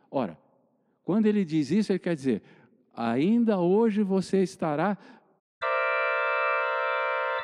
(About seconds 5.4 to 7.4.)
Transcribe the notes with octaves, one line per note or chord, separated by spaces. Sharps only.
A#4 C5 D5 E5 D6 E6